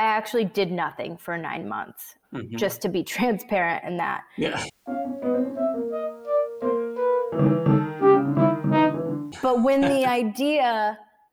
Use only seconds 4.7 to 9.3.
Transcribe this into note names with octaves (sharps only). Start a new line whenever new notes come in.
C#4 F5
C#4
B3 D#5
C4
C#4
C4 E5
A#3
D#5
D5
A#3 C5
B4
E3
D#3
E3
D#3 A4
C#3 G4
C#3
D3
D#3 E4
D#3
E3 D#4
D3
E3
D3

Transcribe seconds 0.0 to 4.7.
actually did nothing for nine months, mm-hmm. just to be transparent in that. Yeah.